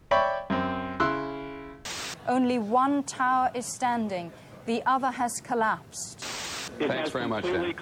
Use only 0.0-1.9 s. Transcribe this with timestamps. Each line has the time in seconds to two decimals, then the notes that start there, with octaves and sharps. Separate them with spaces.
0.11 C#5 D5 E5 G5 B5 C#6
0.50 F#2 C4
1.00 C#3 E4 C6 E6 F#6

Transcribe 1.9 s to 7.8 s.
Only one tower is standing, the other has collapsed. It Thanks has very much, completely Dan.